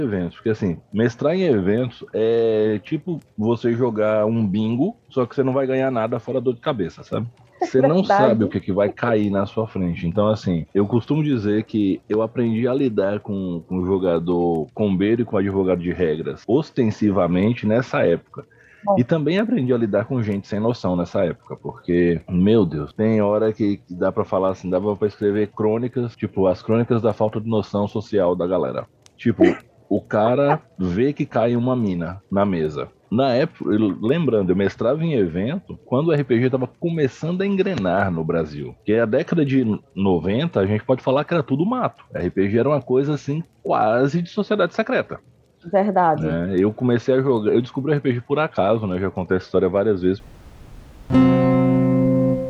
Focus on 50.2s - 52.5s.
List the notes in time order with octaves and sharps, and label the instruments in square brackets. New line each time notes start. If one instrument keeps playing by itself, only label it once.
[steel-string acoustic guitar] C3 F#3 C4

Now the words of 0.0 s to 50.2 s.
eventos. Porque assim, mestrar em eventos é tipo você jogar um bingo, só que você não vai ganhar nada fora dor de cabeça, sabe? Você não sabe o que, que vai cair na sua frente. Então, assim, eu costumo dizer que eu aprendi a lidar com, com o jogador combeiro e com o advogado de regras ostensivamente nessa época. Bom. E também aprendi a lidar com gente sem noção nessa época, porque, meu Deus, tem hora que, dá para falar assim, dava para escrever crônicas, tipo, as crônicas da falta de noção social da galera. Tipo, o cara vê que cai uma mina na mesa. Na época, lembrando, eu mestrava em evento quando o RPG estava começando a engrenar no Brasil. Que a década de 90, a gente pode falar que era tudo mato. RPG era uma coisa assim, quase de sociedade secreta. Verdade. É, eu comecei a jogar, eu descobri o RPG por acaso, né? Já contei essa história várias vezes,